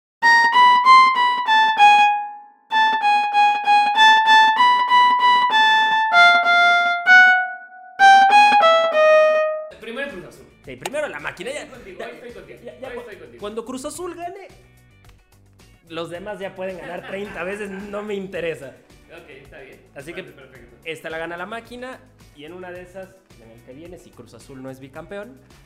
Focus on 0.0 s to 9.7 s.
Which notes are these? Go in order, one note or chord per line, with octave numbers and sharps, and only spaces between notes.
A#5
B5
C6
B5
A5
G#5
A5
G#5
G#5
G#5
A5
A5
B5
B5
B5
A5
F5
F5
F#5
G5
G#5
E5
D#5